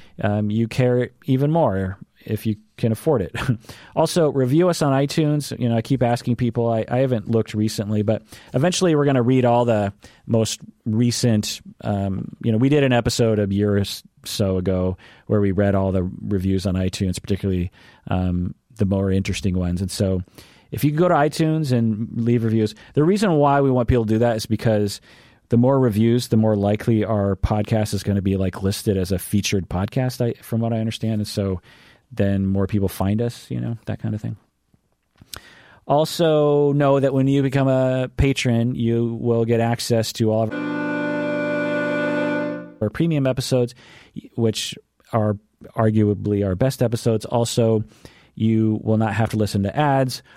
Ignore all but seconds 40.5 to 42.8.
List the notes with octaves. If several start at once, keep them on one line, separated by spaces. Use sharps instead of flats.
B2 F3 D4